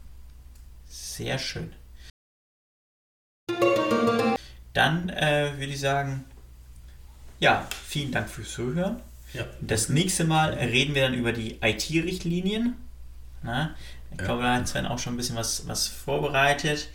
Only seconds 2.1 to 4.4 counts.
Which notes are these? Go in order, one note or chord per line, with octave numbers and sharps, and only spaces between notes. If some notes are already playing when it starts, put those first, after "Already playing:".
F4
C#5
D#4
A#3
A#3
C4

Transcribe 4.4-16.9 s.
Dann äh, würde ich sagen, ja, vielen Dank fürs Zuhören. Ja. Das nächste Mal reden wir dann über die IT-Richtlinien. Ich ja. glaube, da hat Sven auch schon ein bisschen was, was vorbereitet.